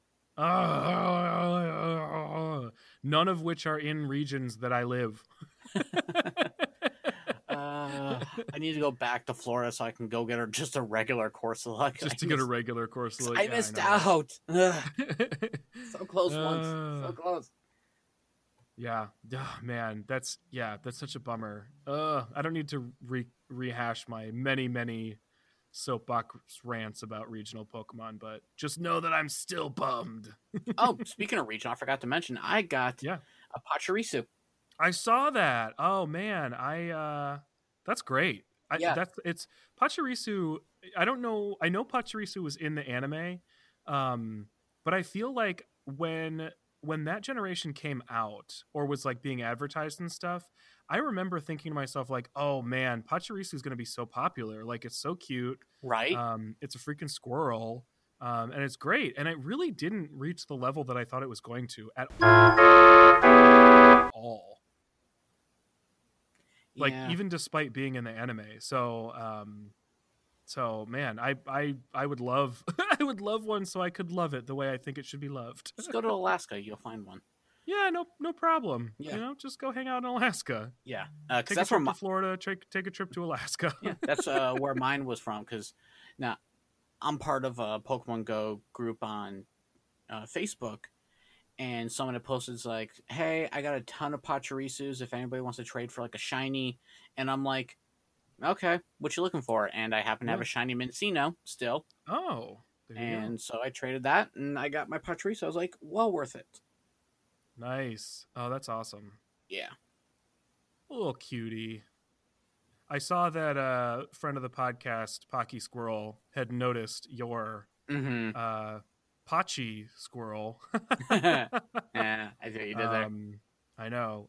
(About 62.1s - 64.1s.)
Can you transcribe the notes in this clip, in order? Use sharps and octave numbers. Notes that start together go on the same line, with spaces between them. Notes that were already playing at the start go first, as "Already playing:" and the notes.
A2 F4 G#6
F4 A4 C#5 D#5
B3 E4 G4 G#4 B4 C#5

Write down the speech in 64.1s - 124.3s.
all. Like Yeah. even despite being in the anime. So, um, so man, I I I would love I would love one so I could love it the way I think it should be loved. just go to Alaska, you'll find one. yeah, no no problem. Yeah. You know, just go hang out in Alaska. Yeah, because Take that's a trip my, to Florida. Take take a trip to Alaska. yeah, that's uh, where mine was from. Because now I'm part of a Pokemon Go group on uh, Facebook, and someone had posted like, "Hey, I got a ton of Pachirisus. If anybody wants to trade for like a shiny," and I'm like, "Okay, what you looking for?" And I happen to have a shiny Minccino still, oh, you go. and so I traded that, and I got my Pachirisu. I was like, "Well worth it." nice. Oh, that's awesome. Yeah. A little cutie. I saw that uh friend of the podcast, Pocky Squirrel, had noticed your Mm-hmm. uh Pachi Squirrel. yeah, I see what you did there. Um, I know.